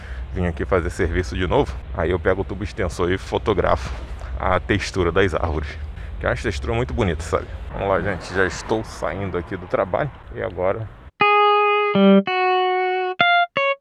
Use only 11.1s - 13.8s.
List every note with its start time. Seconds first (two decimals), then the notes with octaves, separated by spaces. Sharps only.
11.21 G#4
11.95 G3
12.27 F#4
13.21 F5
13.57 C#5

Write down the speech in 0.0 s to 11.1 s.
vir aqui fazer serviço de novo. Aí eu pego o tubo extensor e fotografo a textura das árvores. Que é uma textura muito bonita, sabe? Vamos lá, gente. Já estou saindo aqui do trabalho e agora